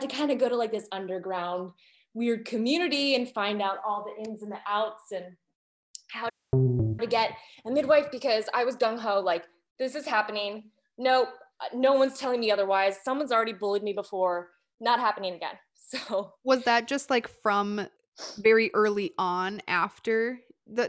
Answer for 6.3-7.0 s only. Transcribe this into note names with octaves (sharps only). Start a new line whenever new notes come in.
C3
B2
A2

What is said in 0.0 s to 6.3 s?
to kind of go to like this underground weird community and find out all the ins and the outs and how